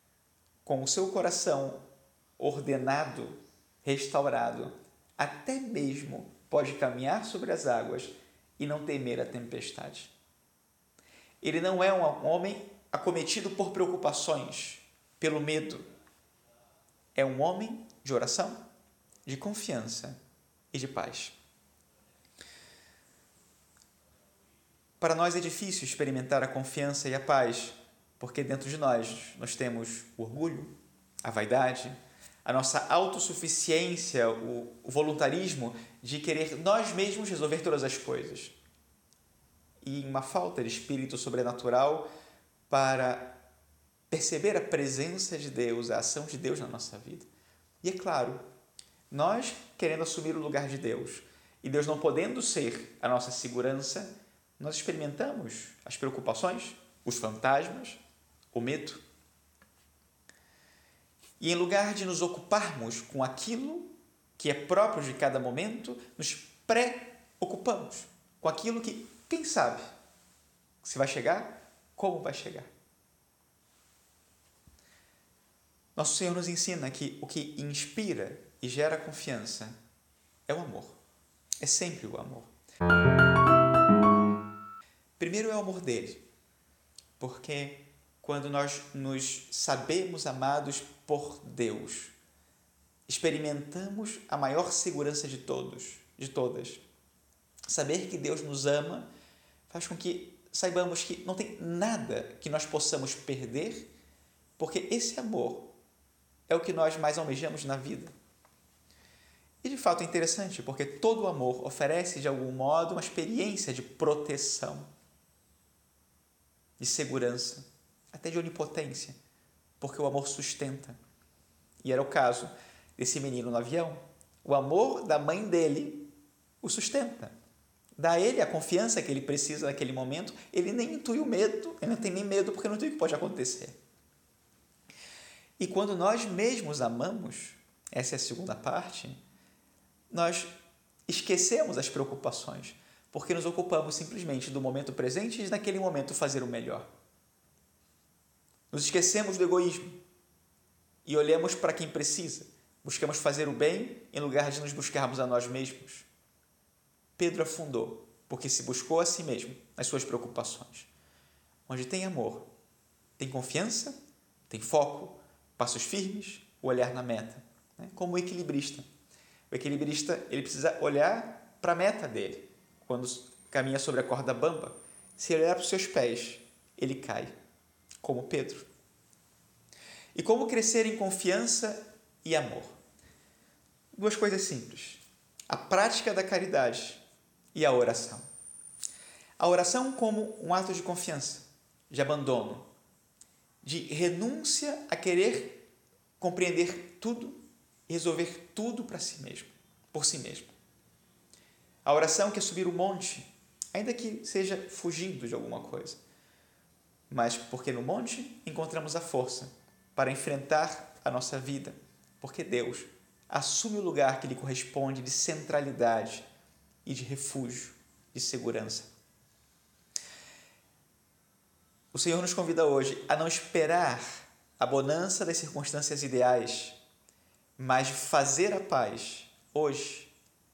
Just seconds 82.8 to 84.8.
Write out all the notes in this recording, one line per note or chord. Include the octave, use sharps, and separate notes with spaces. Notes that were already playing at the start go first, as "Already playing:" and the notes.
Already playing: F2
F6
C3
F6
C#6
E4 E6
E6
G#2
C#6